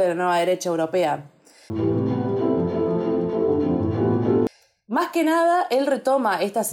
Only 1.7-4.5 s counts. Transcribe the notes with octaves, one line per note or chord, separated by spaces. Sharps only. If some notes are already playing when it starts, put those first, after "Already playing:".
Already playing: A2
E3 G3
C3
G3 B3
G3
C4 E4 A4
F3
A3 E4
F3
C4 E4 A4
F3
A3 E4 G4
D3
F3 C4
A2
E3 G3 B3 F4
B2
G3 D4 F4 A4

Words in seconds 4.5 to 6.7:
Más que nada, él retoma estas